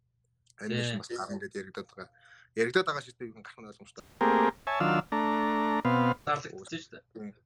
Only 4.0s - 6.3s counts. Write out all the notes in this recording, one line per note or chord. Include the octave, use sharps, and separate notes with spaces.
A3 A#3 C4 G4 G#4 A#4
C#5 E5 G#5 A5
D#3 F#3 D4 F4 F5 E6
A3 D4 A#5
B2 B3 C4 F5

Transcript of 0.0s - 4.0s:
анимашн бас гарна гэдээ яригадаад байгаа. Яригадаад байгаа шигтэй юу гарах нь ойлгомжтой.